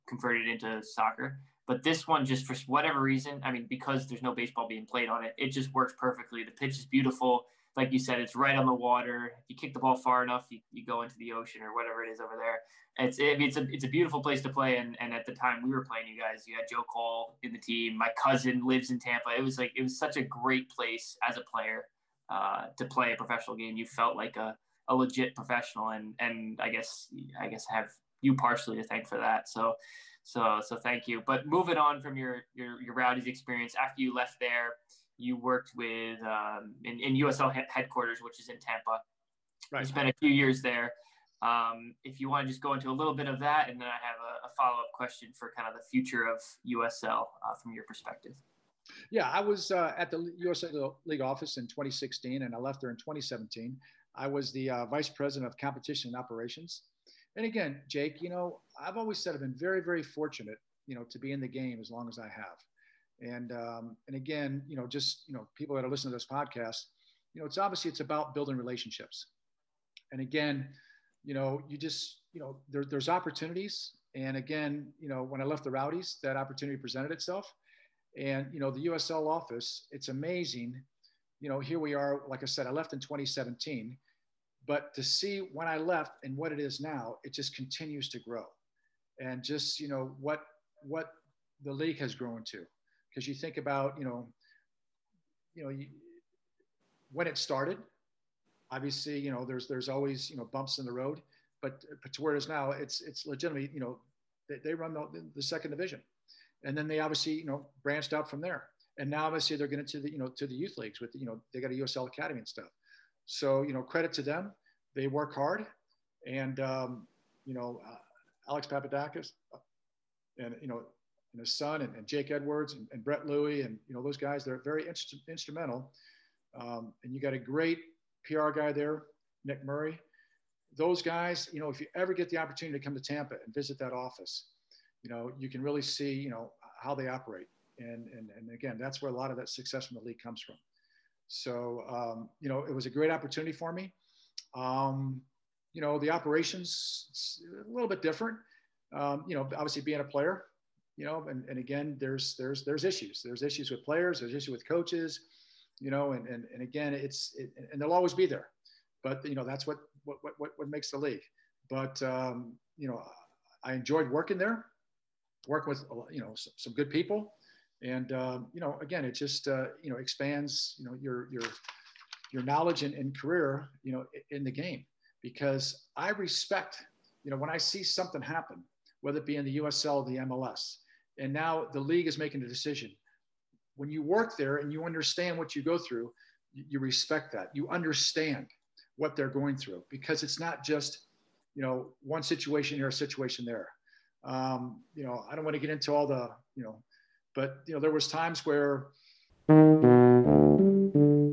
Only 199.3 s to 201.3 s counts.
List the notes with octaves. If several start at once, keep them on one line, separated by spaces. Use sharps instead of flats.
D#3
B2
D2
G3
D3